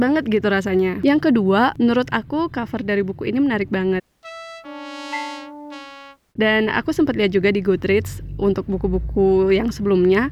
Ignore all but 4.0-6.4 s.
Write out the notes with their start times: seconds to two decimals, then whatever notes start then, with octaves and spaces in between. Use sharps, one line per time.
4.24 E5 E6
4.65 C#4 D4
5.12 A5 B6 C7
5.71 C#4